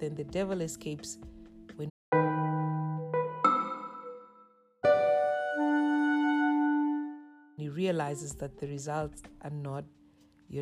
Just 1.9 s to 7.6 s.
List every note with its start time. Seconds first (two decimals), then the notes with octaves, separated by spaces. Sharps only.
2.12 D#3 B4 G5
3.14 B4
3.44 E6
4.84 B4 D5 F#5
5.55 D4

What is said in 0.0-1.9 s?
then the devil escapes when